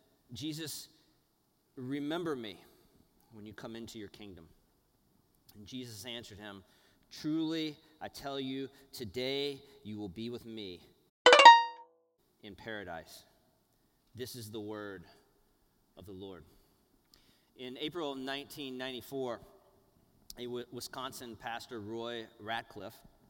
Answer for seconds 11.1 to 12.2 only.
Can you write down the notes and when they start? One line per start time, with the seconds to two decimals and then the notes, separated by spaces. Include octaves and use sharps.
11.26 B4
11.33 D5
11.39 C#5
11.45 A#5